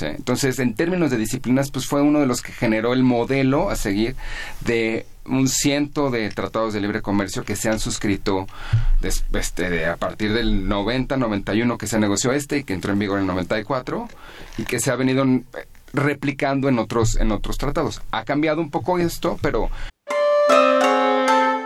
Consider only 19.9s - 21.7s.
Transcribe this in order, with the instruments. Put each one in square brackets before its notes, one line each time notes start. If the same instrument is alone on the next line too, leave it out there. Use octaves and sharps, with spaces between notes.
[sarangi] D5 [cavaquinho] C6
[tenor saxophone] C4 [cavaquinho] D#5 E5
[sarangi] G#4 [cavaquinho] C#5 F#5
[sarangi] A4 [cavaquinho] A5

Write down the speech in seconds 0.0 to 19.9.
Entonces, en términos de disciplinas, pues fue uno de los que generó el modelo a seguir de un ciento de tratados de libre comercio que se han suscrito este, a partir del 90, 91 que se negoció este y que entró en vigor en el 94 y que se ha venido replicando en otros en otros tratados. Ha cambiado un poco esto, pero